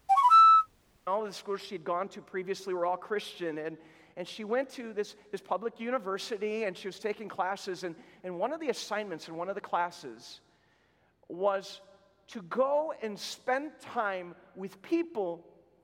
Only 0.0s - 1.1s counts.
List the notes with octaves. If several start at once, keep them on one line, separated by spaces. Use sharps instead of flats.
G5
C#6
B5
E6